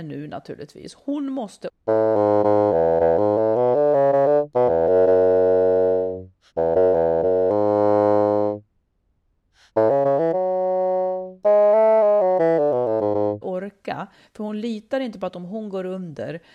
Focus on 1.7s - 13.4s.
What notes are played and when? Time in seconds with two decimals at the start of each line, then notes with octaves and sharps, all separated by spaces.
1.87 A2
2.16 G#2
2.44 G#2
2.72 E2
3.00 E2
3.18 G#2
3.37 A2
3.56 B2
3.75 D3
3.94 C#3
4.13 C#3
4.26 D3
4.55 B2
4.68 E2
4.87 F#2
5.07 F#2
6.57 E2
6.76 F#2
6.94 E2
7.23 F#2
7.50 G#2
9.76 A2
9.90 C#3
10.05 C#3
10.19 E3
10.33 F#3
11.45 G#3
11.73 A3
12.02 G#3
12.21 F#3
12.39 E3
12.58 D3
12.72 B2
12.86 A2
13.01 G#2
13.14 G#2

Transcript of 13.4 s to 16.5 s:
orka, för hon litar inte på att om hon går under